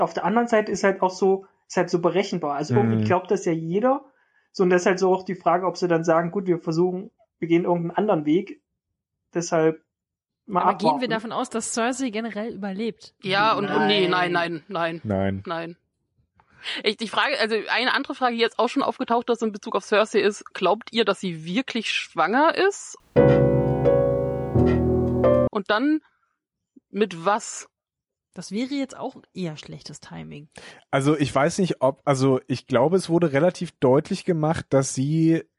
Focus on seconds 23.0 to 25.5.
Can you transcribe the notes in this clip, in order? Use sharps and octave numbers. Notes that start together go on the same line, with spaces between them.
C#2 C3 D#3 B4 C#5
B4 C#5
E1 E2 B2
C5 D5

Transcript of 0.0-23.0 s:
Auf der anderen Seite ist halt auch so, ist halt so berechenbar. Also Mhm. irgendwie glaubt das ja jeder. So, und das ist halt so auch die Frage, ob sie dann sagen, gut, wir versuchen, wir gehen irgendeinen anderen Weg. Deshalb mal Aber abwarten. gehen wir davon aus, dass Cersei generell überlebt? Ja, und, und nee, Nein. nein, nein, nein, Nein. nein. Ich, die Frage, also eine andere Frage, die jetzt auch schon aufgetaucht ist in Bezug auf Cersei ist, glaubt ihr, dass sie wirklich schwanger ist?